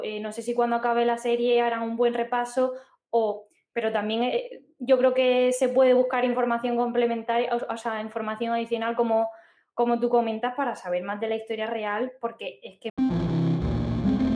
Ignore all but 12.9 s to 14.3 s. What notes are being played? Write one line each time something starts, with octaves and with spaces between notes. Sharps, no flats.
C4
A1 E3 F3
C3 E3
A1 D2 A#2
A#1 G3 G#3 C4
E1 A3 C4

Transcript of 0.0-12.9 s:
eh, no sé si cuando acabe la serie harán un buen repaso o... Pero también eh, yo creo que se puede buscar información complementaria, o, sea, información adicional como, como tú comentas para saber más de la historia real, porque es que